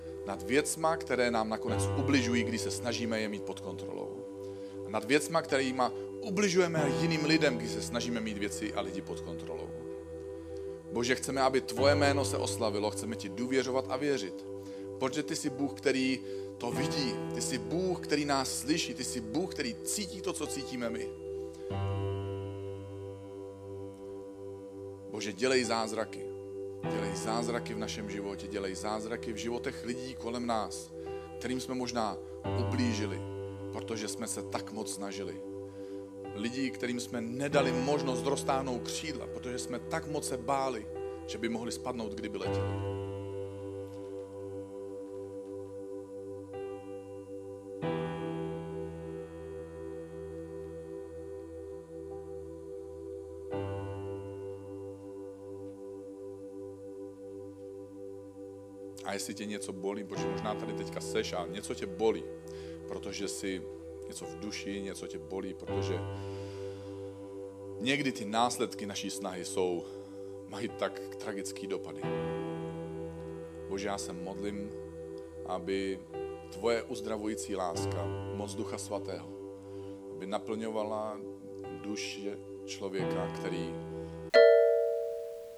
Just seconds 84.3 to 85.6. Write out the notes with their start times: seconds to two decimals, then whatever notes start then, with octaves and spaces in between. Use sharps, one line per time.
84.34 A#4 D5 E5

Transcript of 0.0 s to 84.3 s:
nad věcma, které nám nakonec ubližují, když se snažíme je mít pod kontrolou. Nad věcma, kterými ubližujeme jiným lidem, když se snažíme mít věci a lidi pod kontrolou. Bože, chceme, aby tvoje jméno se oslavilo, chceme ti důvěřovat a věřit. Protože ty jsi Bůh, který to vidí, ty jsi Bůh, který nás slyší, ty jsi Bůh, který cítí to, co cítíme my. Bože, dělej zázraky. Dělej zázraky v našem životě, dělej zázraky v životech lidí kolem nás, kterým jsme možná ublížili, protože jsme se tak moc snažili. Lidí, kterým jsme nedali možnost roztáhnout křídla, protože jsme tak moc se báli, že by mohli spadnout, kdyby letěli. A jestli tě něco bolí, protože možná tady teďka seš a něco tě bolí, protože si něco v duši, něco tě bolí, protože někdy ty následky naší snahy jsou, mají tak tragický dopady. Bože, já se modlím, aby tvoje uzdravující láska, moc Ducha Svatého, aby naplňovala duše člověka, který